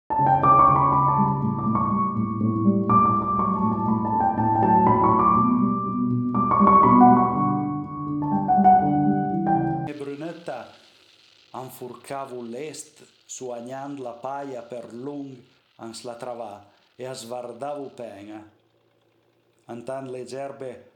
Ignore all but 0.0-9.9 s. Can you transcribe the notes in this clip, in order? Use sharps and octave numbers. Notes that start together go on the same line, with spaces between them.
A5
C#3
G5
C#3 D6
C#6
C#3
B5
C#3 B5
A5
G3
B5
A2
D6
A2
C#6
G3
A2
A2
G3
A2 D6
D6
G3
D6
F#3 C#6
A5
A2
A5
A2 B5
A5
A3
G5
A2 A5
G5
F#3 A5
A2 B5
C#6
F#3
D6
B2
G3
B2
B2
G3 D6
C#6
G3
C#6
B2 B5
F#5
G3
C#6
D3
D3
D3
D3
A5
G3 G5
F#5
G3
F#5
D3
G3
E3
G5
C#3